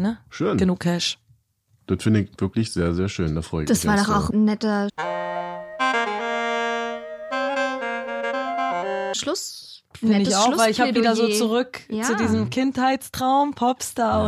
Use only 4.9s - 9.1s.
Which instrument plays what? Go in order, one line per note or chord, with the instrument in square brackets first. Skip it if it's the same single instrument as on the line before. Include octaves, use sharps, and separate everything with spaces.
[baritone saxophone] D#3
[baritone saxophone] F3 [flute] D#5
[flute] F5
D#5
[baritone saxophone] C4 [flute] D#5
[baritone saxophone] A#3
G#3
A#3
[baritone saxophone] C4 [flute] C#5
[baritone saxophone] C#4
C4
[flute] C5
[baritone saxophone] A#3
[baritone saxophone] A#3 [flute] C#5
[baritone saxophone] A#3
C4
[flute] F5
[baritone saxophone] C4
F3
[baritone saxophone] G3 [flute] C#5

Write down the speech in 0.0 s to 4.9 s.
ne? Schön. Genug Cash. Das finde ich wirklich sehr, sehr schön. Da freue ich Das mich. war ganz doch auch ein netter